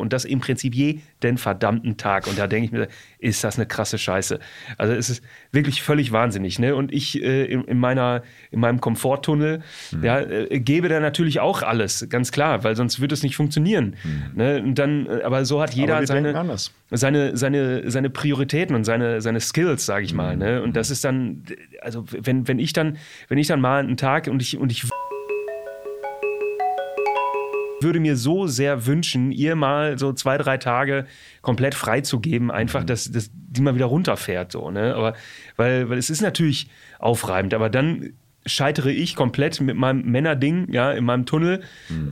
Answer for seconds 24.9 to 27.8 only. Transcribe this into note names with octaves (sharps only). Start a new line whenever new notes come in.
C#5 B5
G#4
G#4
E5
C#5
G#4
C#5 G#5
G#4
G#4
F#5
C#5
G#4
G#5
C#5 B5
G#4
G#4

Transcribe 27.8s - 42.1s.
würde mir so sehr wünschen, ihr mal so zwei, drei Tage komplett freizugeben, einfach, mhm. dass, dass die mal wieder runterfährt. So, ne? Aber weil, weil es ist natürlich aufreibend, aber dann scheitere ich komplett mit meinem Männerding, ja, in meinem Tunnel mhm.